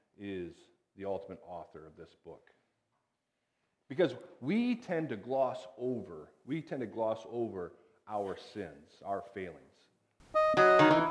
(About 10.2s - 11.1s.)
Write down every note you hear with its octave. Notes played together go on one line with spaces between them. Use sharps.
D#5
F#3 D#5
D#3 D#4
E3